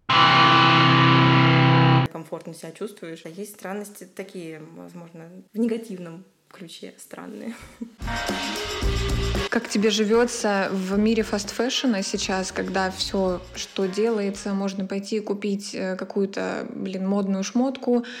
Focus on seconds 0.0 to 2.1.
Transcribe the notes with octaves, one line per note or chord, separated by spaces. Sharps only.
C3 E3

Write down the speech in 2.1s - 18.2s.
комфортно себя чувствуешь. А есть странности такие, возможно, в негативном ключе странные. Как тебе живется в мире фастфэшена сейчас, когда все, что делается, можно пойти и купить э, какую-то, блин, модную шмотку,